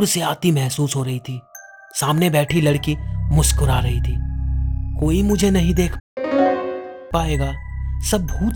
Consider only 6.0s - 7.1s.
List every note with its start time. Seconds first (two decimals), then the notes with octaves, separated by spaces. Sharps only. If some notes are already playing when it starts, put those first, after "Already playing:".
6.17 C4
6.24 D#4
6.31 C#4
6.38 F#4
6.46 C5